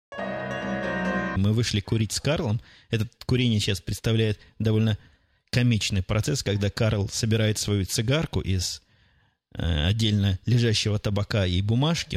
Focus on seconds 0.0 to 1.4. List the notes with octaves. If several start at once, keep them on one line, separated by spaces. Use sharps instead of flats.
C#5
C2 D#5
C2
C#5
C2
F#3 C5
C2 C5